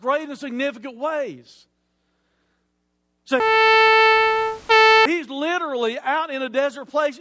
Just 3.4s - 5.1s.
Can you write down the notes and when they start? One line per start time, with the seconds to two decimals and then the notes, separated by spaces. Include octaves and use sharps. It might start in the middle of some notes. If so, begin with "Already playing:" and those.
Already playing: A4
4.70 A4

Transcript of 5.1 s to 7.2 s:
he's literally out in a desert place